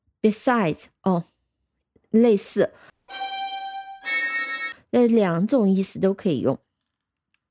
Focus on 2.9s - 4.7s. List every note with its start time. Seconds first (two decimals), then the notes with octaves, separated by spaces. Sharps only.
3.10 G5
4.04 E6 G#6 A#6 C#7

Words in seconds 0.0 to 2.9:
besides 哦 类似，